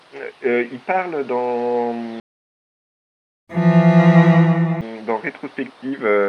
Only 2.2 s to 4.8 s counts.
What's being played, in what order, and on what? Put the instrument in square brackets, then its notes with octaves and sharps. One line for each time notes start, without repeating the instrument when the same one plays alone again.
[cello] E3 F3